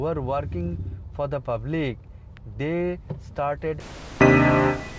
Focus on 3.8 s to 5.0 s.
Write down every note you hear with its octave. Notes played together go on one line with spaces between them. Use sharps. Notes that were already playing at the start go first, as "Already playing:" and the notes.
D#2 C3 D4 D#5 B6 D#7